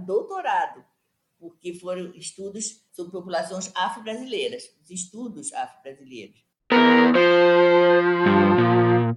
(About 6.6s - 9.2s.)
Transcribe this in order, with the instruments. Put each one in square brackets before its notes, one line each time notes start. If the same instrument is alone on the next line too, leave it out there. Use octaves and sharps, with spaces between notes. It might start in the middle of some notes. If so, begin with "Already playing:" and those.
[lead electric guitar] E2 B3 [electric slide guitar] A#4
[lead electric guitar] F3 [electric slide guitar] C5
[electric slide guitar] G2
A#2